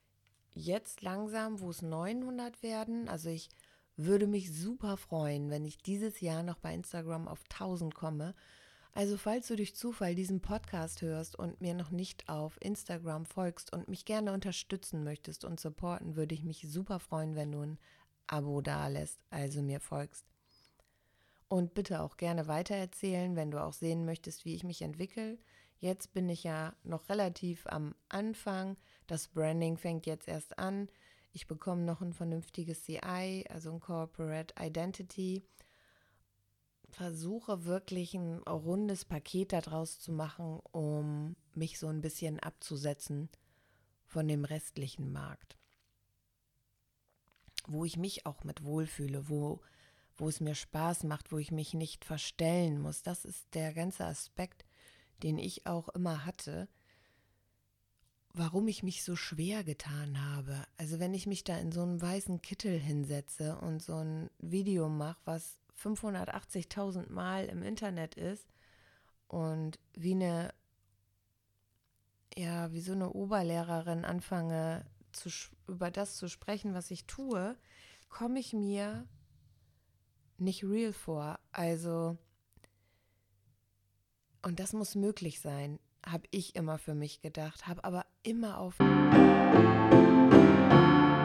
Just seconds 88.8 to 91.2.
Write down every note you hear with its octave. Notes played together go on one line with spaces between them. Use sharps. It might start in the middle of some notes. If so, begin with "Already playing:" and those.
Already playing: D2 D3 G3 C4
D#2 D#3 G3 C4 D#4
A2 F3 A3
C3 F3 A3 C4 E4
F#2 D#3 G3 C4 E4
D2 D3 F3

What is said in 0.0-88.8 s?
jetzt langsam, wo es 900 werden. Also ich würde mich super freuen, wenn ich dieses Jahr noch bei Instagram auf 1000 komme also falls du durch Zufall diesen Podcast hörst und mir noch nicht auf Instagram folgst und mich gerne unterstützen möchtest und supporten, würde ich mich super freuen, wenn du ein Abo da lässt, also mir folgst. Und bitte auch gerne weitererzählen, wenn du auch sehen möchtest, wie ich mich entwickle. Jetzt bin ich ja noch relativ am Anfang. Das Branding fängt jetzt erst an. Ich bekomme noch ein vernünftiges CI, also ein Corporate Identity versuche wirklich ein rundes Paket daraus zu machen, um mich so ein bisschen abzusetzen von dem restlichen Markt. Wo ich mich auch mit wohlfühle, wo, wo es mir Spaß macht, wo ich mich nicht verstellen muss. Das ist der ganze Aspekt, den ich auch immer hatte, warum ich mich so schwer getan habe. Also wenn ich mich da in so einen weißen Kittel hinsetze und so ein Video mache, was 580.000 Mal im Internet ist und wie eine, ja, wie so eine Oberlehrerin anfange, zu, über das zu sprechen, was ich tue, komme ich mir nicht real vor. Also, und das muss möglich sein, habe ich immer für mich gedacht, habe aber immer auf